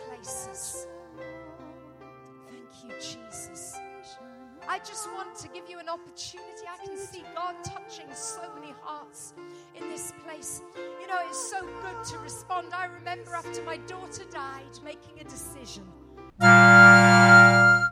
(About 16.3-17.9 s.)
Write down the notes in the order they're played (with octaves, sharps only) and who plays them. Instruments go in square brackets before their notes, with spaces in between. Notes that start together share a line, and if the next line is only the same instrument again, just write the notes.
[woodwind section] A#2 G3 F5 F6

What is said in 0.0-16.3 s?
places. Thank you, Jesus. I just want to give you an opportunity. I can see God touching so many hearts in this place. You know, it's so good to respond. I remember after my daughter died, making a decision.